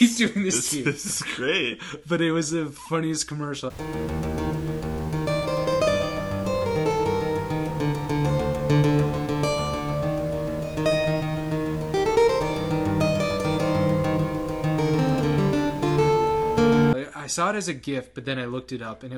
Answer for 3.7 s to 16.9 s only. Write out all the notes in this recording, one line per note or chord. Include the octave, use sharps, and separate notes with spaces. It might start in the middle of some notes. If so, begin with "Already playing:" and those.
D#3
D#2
D#2
D#2
D#3
D#3
D#2
D#2
D#3
D#3
D#3 D5
D#3 C5
D#3
G2 C5
D#5
G2 D5
D#3
G2
G2
G2 C5
G2 A#4
D#3
D#3 A4
G2 A#4
D#3
G2
D#3
D2
D3
D3
D3
D2 C5
D2
D2
D3
D3
D2
D3
D3
D2 D5
D2
D3
D2
D#3
D#2
D#3
D#2
D#2 D#5
D#3
D#5
D#3
D#3
D#3
D#3
D#3
D#2
D#3
D#3 G4
A4
D#2
A#4
D#2 C5
D#3 D5
G2
D#3
G2
G2 D#5
G2 D5
G2
D#3 D5
D#3 C5
G2
G2
D#3
D#3
G2
D#3
D#3
D3 A#4
D3
C4
D#2
A#3
D3
D#2 G3
D3 D4
D#2
D3 F4
D#2 A4
D#2
D3
D#2
D3 A#3
D3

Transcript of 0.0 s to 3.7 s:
keep doing this This, to you. this is great. but it was the funniest commercial.